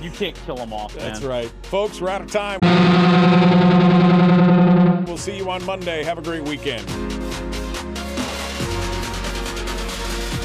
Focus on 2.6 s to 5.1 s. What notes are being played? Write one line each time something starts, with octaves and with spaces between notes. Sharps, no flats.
F3 F#3